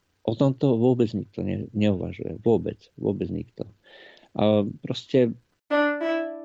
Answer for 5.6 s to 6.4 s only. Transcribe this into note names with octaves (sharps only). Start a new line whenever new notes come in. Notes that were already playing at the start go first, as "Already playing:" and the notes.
D4
E4